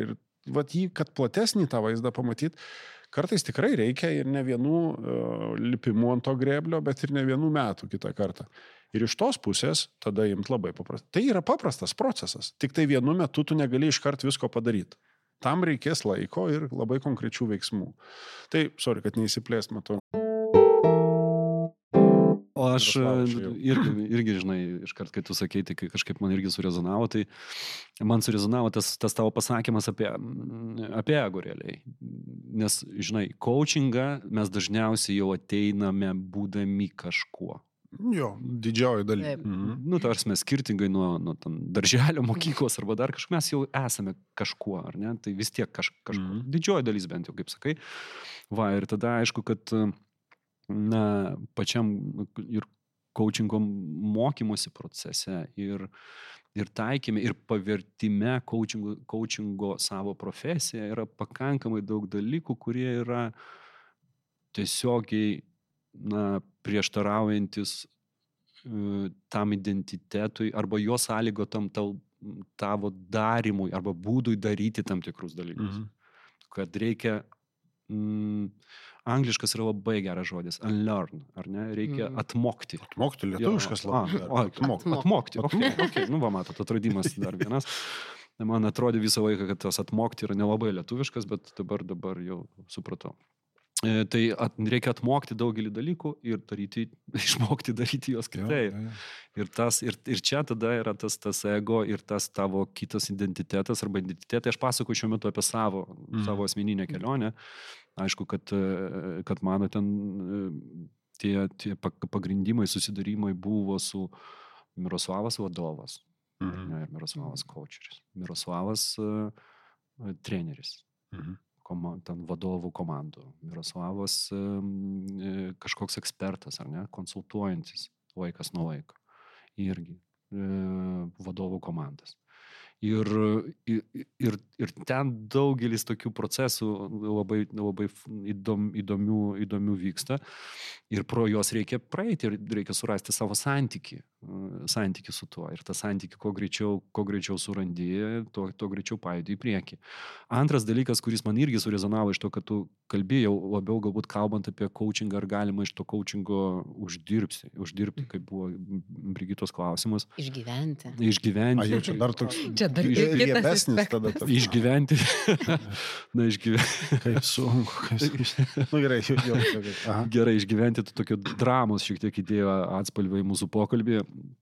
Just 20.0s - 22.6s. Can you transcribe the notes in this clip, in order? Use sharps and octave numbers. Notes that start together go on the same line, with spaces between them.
A3
G4 A4 A#4
E3 A#4 E5
D3 E3 G3 A3 C4